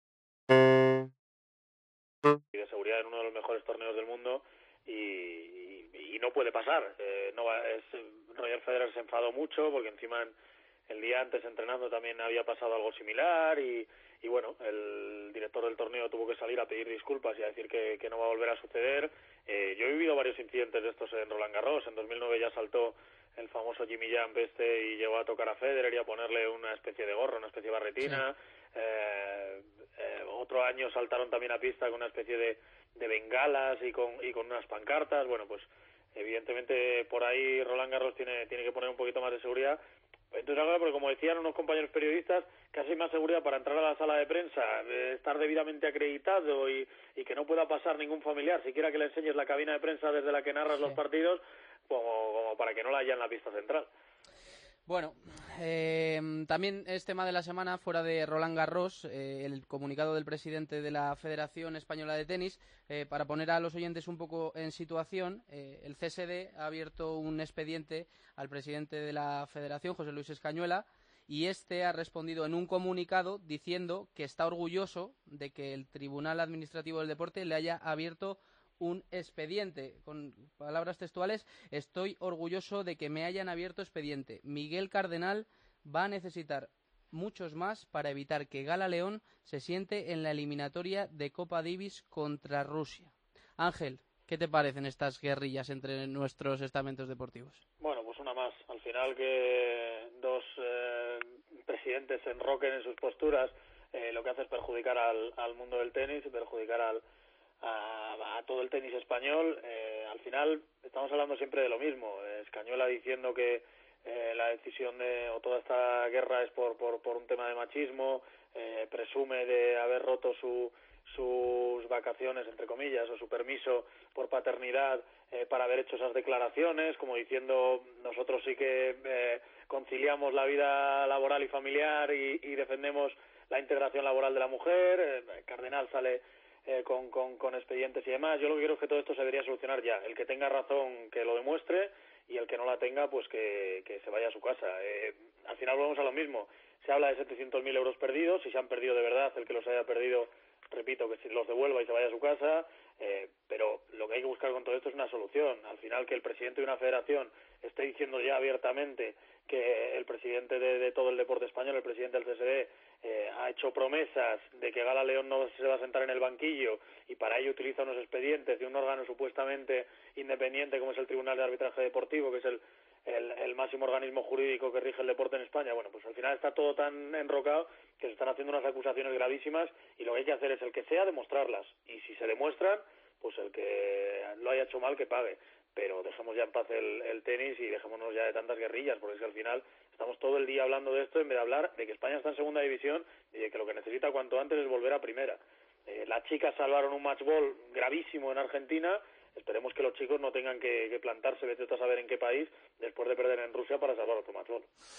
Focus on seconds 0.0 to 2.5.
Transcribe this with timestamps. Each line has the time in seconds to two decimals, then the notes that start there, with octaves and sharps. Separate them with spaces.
0.50 C3
2.25 D3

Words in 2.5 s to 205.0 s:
de seguridad en uno de los mejores torneos del mundo y, y, no puede pasar. Eh, no es, Roger Federer se enfadó mucho porque encima el día antes entrenando también había pasado algo similar y, y bueno, el director del torneo tuvo que salir a pedir disculpas y a decir que, que no va a volver a suceder. Eh, yo he vivido varios incidentes de estos en Roland Garros. En 2009 ya saltó el famoso Jimmy Jump este y llegó a tocar a Federer y a ponerle una especie de gorro, una especie de barretina. Eh, eh, otro año saltaron también a pista con una especie de, de bengalas y con, y con unas pancartas. Bueno, pues evidentemente por ahí Roland Garros tiene, tiene que poner un poquito más de seguridad. Entonces ahora, porque como decían unos compañeros periodistas, casi más seguridad para entrar a la sala de prensa, estar debidamente acreditado y, y, que no pueda pasar ningún familiar, siquiera que le enseñes la cabina de prensa desde la que narras los partidos, como, para que no la haya en la pista central. Bueno, eh, también es tema de la semana, fuera de Roland Garros, eh, el comunicado del presidente de la Federación Española de Tenis, eh, para poner a los oyentes un poco en situación, el CSD ha abierto un expediente al presidente de la Federación, José Luis Escañuela, y este ha respondido en un comunicado diciendo que está orgulloso de que el Tribunal Administrativo del Deporte le haya abierto un expediente. Con palabras textuales, estoy orgulloso de que me hayan abierto expediente. Miguel Cardenal va a necesitar muchos más para evitar que Gala León se siente en la eliminatoria de Copa Davis contra Rusia. Ángel, ¿qué te parecen estas guerrillas entre nuestros estamentos deportivos? Bueno, pues una más. Al final que dos eh, presidentes se enroquen en sus posturas, eh, lo que hace es perjudicar al, al mundo del tenis, perjudicar al, a, todo el tenis español. Eh, al final estamos hablando siempre de lo mismo. Escañola diciendo que eh, la decisión de o toda esta guerra es por, por, por un tema de machismo, eh, presume de haber roto su, sus vacaciones, entre comillas, o su permiso por paternidad eh, para haber hecho esas declaraciones, como diciendo nosotros sí que eh, conciliamos la vida laboral y familiar y, y defendemos la integración laboral de la mujer. Eh, Cardenal sale eh, con, con, con expedientes y demás. Yo lo que creo es que todo esto se debería solucionar ya. El que tenga razón que lo demuestre y el que no la tenga pues que, que se vaya a su casa. Eh, al final volvemos a lo mismo. Se habla de 700.000 euros perdidos. Si se han perdido de verdad, el que los haya perdido, repito, que los devuelva y se vaya a su casa. Eh, pero lo que hay que buscar con todo esto es una solución. Al final que el presidente de una federación esté diciendo ya abiertamente que el presidente de, de todo el deporte español, el presidente del CSD, eh, ha hecho promesas de que Gala León no se va a sentar en el banquillo y para ello utiliza unos expedientes de un órgano supuestamente independiente como es el Tribunal de Arbitraje Deportivo, que es el, el, el, máximo organismo jurídico que rige el deporte en España. Bueno, pues al final está todo tan enrocado que se están haciendo unas acusaciones gravísimas y lo que hay que hacer es el que sea demostrarlas y si se demuestran, pues el que lo haya hecho mal que pague pero dejemos ya en paz el, el, tenis y dejémonos ya de tantas guerrillas, porque es que al final estamos todo el día hablando de esto en vez de hablar de que España está en segunda división y de que lo que necesita cuanto antes es volver a primera. Eh, las chicas salvaron un match ball gravísimo en Argentina, esperemos que los chicos no tengan que, que plantarse, vete a saber en qué país, después de perder en Rusia para salvar otro match ball.